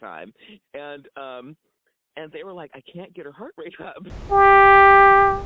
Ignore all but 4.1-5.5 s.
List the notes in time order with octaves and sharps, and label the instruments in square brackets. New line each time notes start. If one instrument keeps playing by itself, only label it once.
[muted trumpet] G4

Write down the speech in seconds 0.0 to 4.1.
time. And um and they were like, I can't get her heart rate up.